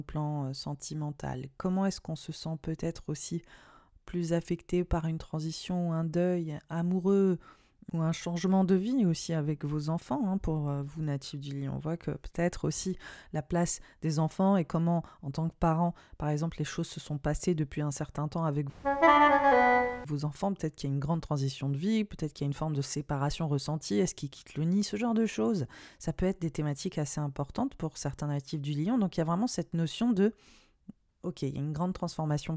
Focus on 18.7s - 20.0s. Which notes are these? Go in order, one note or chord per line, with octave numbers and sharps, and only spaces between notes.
C#4
E4
D4
D4
C#4
C#4
B3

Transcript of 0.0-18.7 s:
le plan euh, sentimental, comment est-ce qu'on se sent peut-être aussi plus affecté par une transition, un deuil amoureux, ou un changement de vie aussi avec vos enfants hein, pour euh, vous natifs du lion. On voit que peut-être aussi la place des enfants et comment en tant que parent, par exemple, les choses se sont passées depuis un certain temps avec